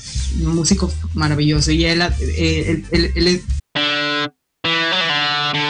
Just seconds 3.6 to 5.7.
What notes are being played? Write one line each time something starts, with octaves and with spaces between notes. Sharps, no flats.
D3
E3
F#3
E3
D3
D3